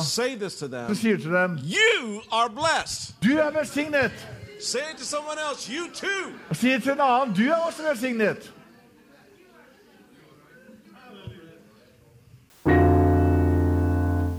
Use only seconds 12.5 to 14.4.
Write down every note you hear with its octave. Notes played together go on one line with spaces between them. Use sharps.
F1 D3 F4 F#4 A#6